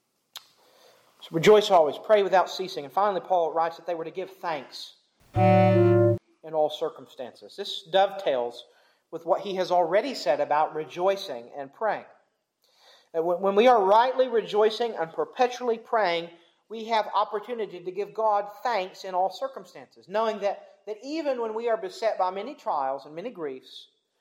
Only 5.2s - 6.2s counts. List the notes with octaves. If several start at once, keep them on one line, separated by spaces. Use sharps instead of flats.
A2 F#3 D5 F#5
F4